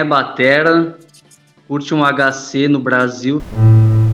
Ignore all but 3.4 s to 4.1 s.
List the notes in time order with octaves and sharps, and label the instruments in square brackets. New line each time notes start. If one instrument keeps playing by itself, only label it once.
[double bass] A2